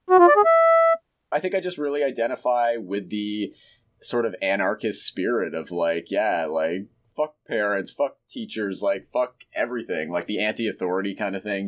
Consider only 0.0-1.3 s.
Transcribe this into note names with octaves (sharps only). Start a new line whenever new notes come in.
F#4
F4
D5
G#4
E5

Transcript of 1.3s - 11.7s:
I think I just really identify with the sort of anarchist spirit of like, yeah, like fuck parents, fuck teachers, like fuck everything, like the anti-authority kind of thing.